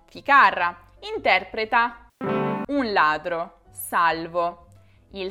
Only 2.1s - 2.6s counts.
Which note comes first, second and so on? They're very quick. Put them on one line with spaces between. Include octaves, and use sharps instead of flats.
C4 G3 D3 A3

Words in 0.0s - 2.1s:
Ficarra, interpreta